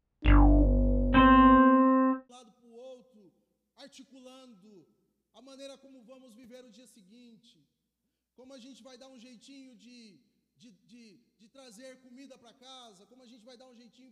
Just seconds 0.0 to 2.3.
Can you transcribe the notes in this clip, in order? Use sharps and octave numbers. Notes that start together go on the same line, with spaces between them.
G1 D4
B3
C4 C5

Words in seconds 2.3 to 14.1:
lado para o outro, articulando a maneira como vamos viver o dia seguinte, como a gente vai dar um jeitinho de de, de, de trazer comida para casa, como a gente vai dar um jeitinho